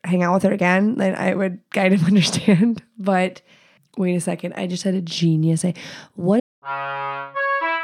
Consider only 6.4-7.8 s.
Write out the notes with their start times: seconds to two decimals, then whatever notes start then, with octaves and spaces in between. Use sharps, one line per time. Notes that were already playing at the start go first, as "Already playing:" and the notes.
6.65 C#3
7.35 C#5
7.61 E4